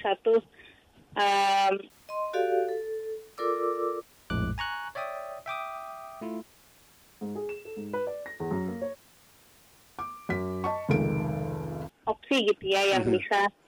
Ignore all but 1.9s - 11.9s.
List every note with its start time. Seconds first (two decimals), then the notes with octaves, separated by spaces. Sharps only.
2.09 D#5 C6
2.33 F#4 G4 A4 D5 F5
2.69 A4
3.38 F4 A4 A#4 D5 D6 E6
4.30 A#1 F2 A2 G#3 D6 F#6
4.58 G#5 A#5 C#6 F#6
4.95 C#5 D5 E5 G5 D#6
5.46 E5 G5 D6 D#6
6.21 A3 E4 F4
7.21 G#2
7.35 G#4
7.49 E7
7.65 A4
7.76 G#2
7.93 B4
8.07 D5
8.26 A#6
8.40 E2
8.51 F#2
8.68 A#3
8.81 C#5
9.99 D6
10.29 F#2 B6
10.64 D#5 A5 C#6
10.89 F1 C#2 D#3 G#3 A4 D7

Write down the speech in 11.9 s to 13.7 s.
opsi gitu ya yang hmm. bisa